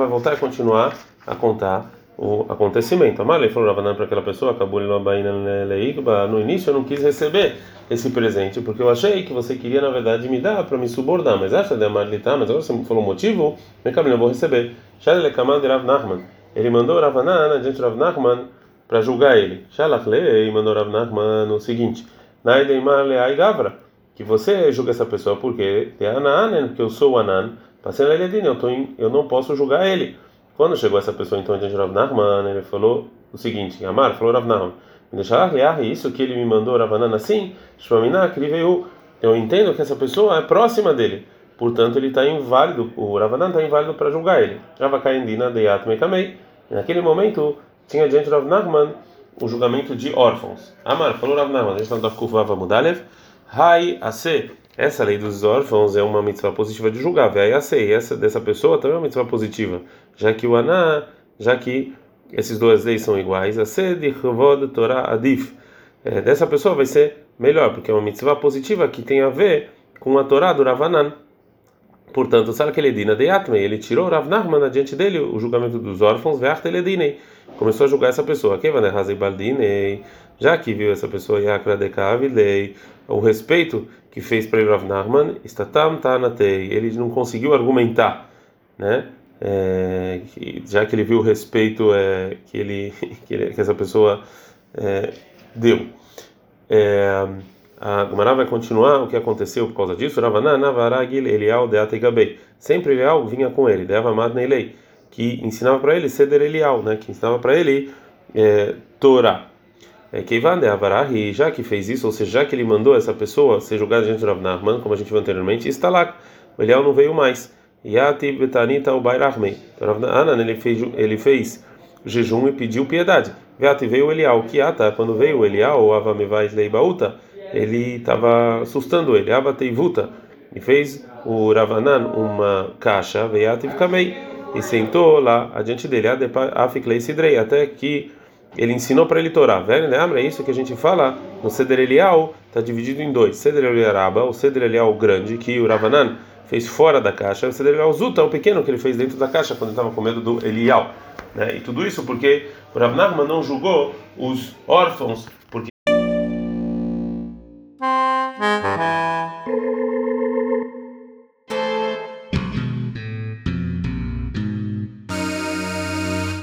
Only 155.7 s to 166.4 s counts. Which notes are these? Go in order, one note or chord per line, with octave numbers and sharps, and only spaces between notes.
A#1 D5
C4
G#3
G2
E3
B3 A4 A#4 C5
E3 G#3 A3 A4 C5
A#1 F2 F#3 G3
B2 D#3 G#3
A2
F2 B2
A#1 F2 C3
G#2 B2
F#2 D#4 F6 C#7 D#7